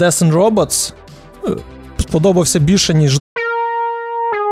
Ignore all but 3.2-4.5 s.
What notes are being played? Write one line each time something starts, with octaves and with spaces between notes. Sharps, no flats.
A#4
G#4